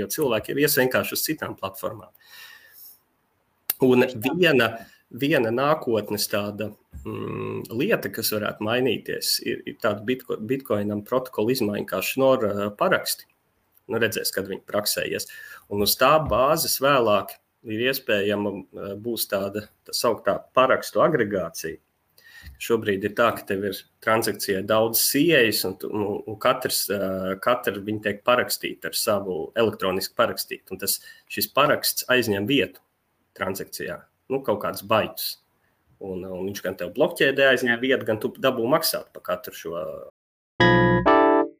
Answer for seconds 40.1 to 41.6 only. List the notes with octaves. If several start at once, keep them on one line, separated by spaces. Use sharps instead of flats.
B1 F3 B5 G#6 A#6
D4 E4 G4 A4 D5